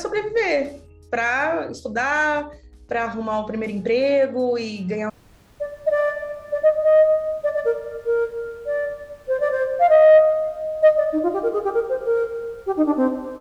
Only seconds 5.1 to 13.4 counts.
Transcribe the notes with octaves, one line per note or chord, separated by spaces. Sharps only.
D5
D#5
D5
D5
D#5
D#5
D5
D5
A#4
A#4
D5
C5
D5
C5
F5
D#5
D#5
D5
D#4
F4
G4
A#4
G#4
G4
A#4
C5
A#4
G4
D#4
D4
C4